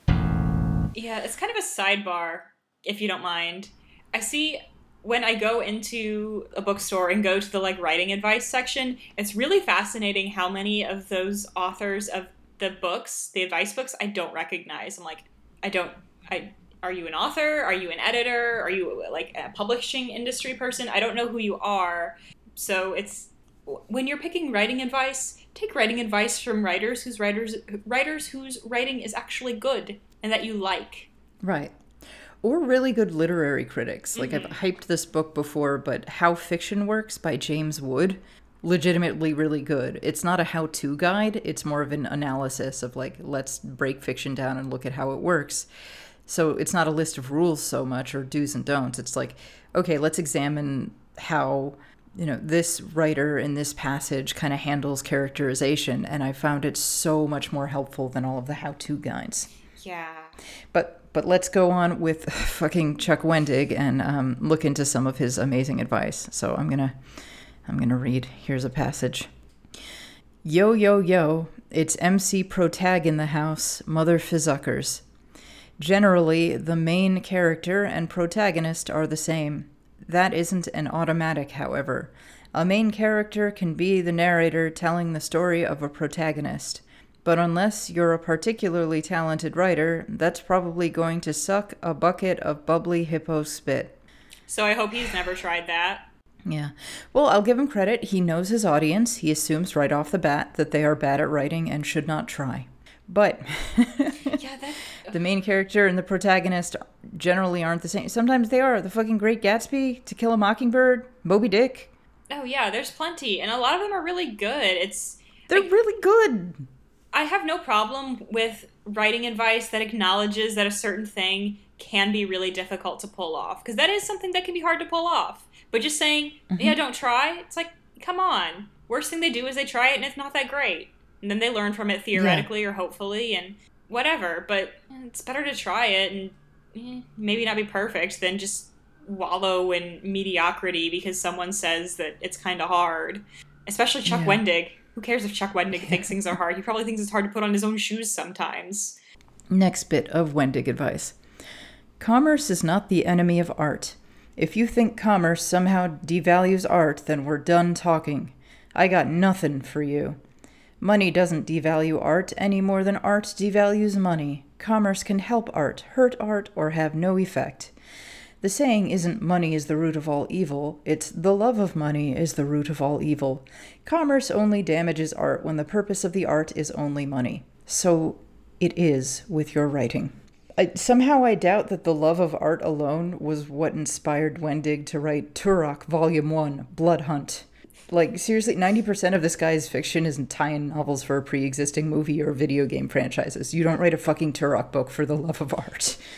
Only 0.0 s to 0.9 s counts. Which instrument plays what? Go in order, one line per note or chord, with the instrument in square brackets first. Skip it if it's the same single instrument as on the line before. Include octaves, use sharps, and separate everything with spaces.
[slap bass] E1 A1 F2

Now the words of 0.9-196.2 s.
Yeah, it's kind of a sidebar, if you don't mind. I see when I go into a bookstore and go to the like writing advice section, it's really fascinating how many of those authors of the books, the advice books, I don't recognize. I'm like, I don't I are you an author? Are you an editor? Are you like a publishing industry person? I don't know who you are. So it's when you're picking writing advice, take writing advice from writers whose writers writers whose writing is actually good and that you like. Right or really good literary critics. Like mm-hmm. I've hyped this book before, but How Fiction Works by James Wood, legitimately really good. It's not a how-to guide, it's more of an analysis of like let's break fiction down and look at how it works. So it's not a list of rules so much or do's and don'ts. It's like, okay, let's examine how you know this writer in this passage kind of handles characterization and i found it so much more helpful than all of the how-to guides yeah but but let's go on with fucking Chuck Wendig and um, look into some of his amazing advice. So I'm gonna I'm gonna read. Here's a passage. Yo yo yo! It's MC Protag in the house, Mother Fizuckers. Generally, the main character and protagonist are the same. That isn't an automatic, however. A main character can be the narrator telling the story of a protagonist. But unless you're a particularly talented writer, that's probably going to suck a bucket of bubbly hippo spit. So I hope he's never tried that. Yeah. Well, I'll give him credit. He knows his audience. He assumes right off the bat that they are bad at writing and should not try. But yeah, that... the main character and the protagonist generally aren't the same. Sometimes they are. The fucking Great Gatsby, To Kill a Mockingbird, Moby Dick. Oh yeah, there's plenty, and a lot of them are really good. It's they're like, really good. I have no problem with writing advice that acknowledges that a certain thing can be really difficult to pull off because that is something that can be hard to pull off. But just saying, mm-hmm. yeah, don't try. It's like, come on. Worst thing they do is they try it and it's not that great. And then they learn from it theoretically yeah. or hopefully and whatever. But it's better to try it and eh, maybe not be perfect than just wallow in mediocrity because someone says that it's kind of hard. Especially Chuck yeah. Wendig. Who cares if Chuck Wendig thinks things are hard? He probably thinks it's hard to put on his own shoes sometimes. Next bit of Wendig advice Commerce is not the enemy of art. If you think commerce somehow devalues art, then we're done talking. I got nothing for you. Money doesn't devalue art any more than art devalues money. Commerce can help art, hurt art, or have no effect. The saying isn't money is the root of all evil, it's the love of money is the root of all evil. Commerce only damages art when the purpose of the art is only money. So it is with your writing. I, somehow I doubt that the love of art alone was what inspired Wendig to write Turok Volume 1 Blood Hunt. Like, seriously, 90% of this guy's fiction is tie-in novels for pre existing movie or video game franchises. You don't write a fucking Turok book for the love of art.